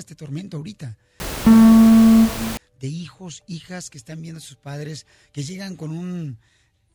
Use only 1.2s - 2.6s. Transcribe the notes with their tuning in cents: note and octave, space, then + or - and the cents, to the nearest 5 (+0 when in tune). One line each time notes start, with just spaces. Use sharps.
A3 +35